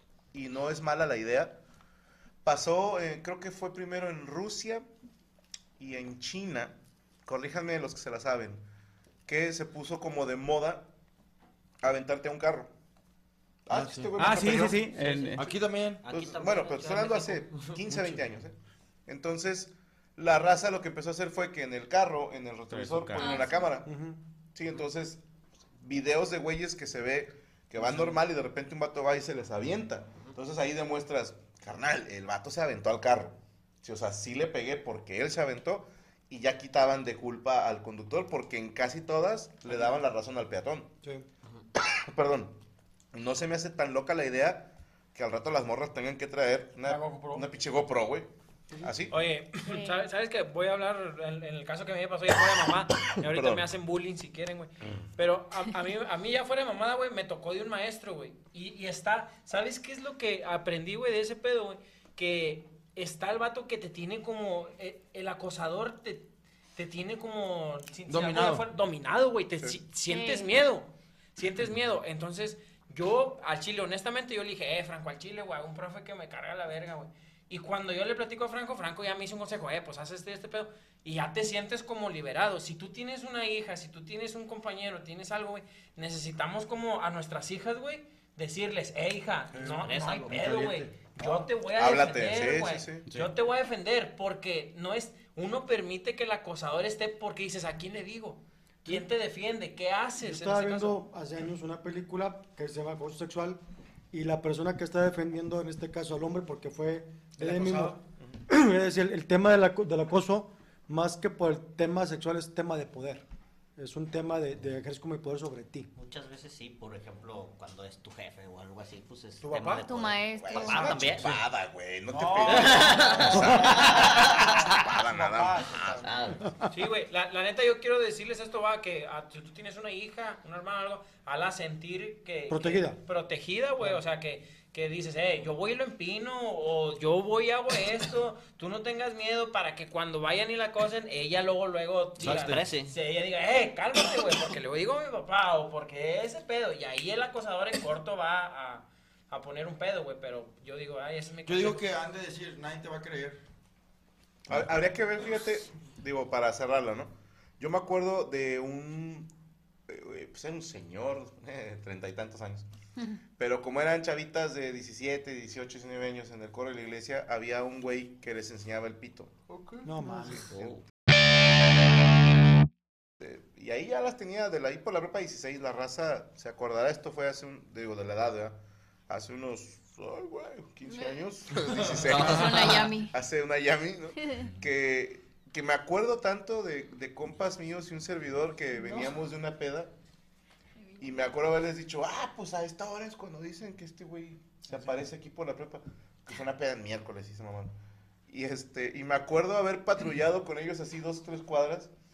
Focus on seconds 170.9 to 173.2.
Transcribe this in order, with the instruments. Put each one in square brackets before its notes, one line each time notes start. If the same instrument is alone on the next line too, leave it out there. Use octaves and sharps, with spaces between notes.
[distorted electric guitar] D2 D5